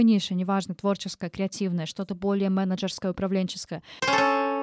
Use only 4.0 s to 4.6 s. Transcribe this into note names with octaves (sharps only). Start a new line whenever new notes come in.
C5
C#4
A4
C#4